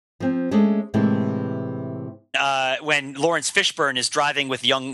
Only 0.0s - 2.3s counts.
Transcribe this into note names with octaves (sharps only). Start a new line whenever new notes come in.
F3 C4
G#3 A3 C#4 D4
A2 C3 E3 G#3 A#3 D4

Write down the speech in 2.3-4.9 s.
uh, when Laurence Fishburne is driving with young,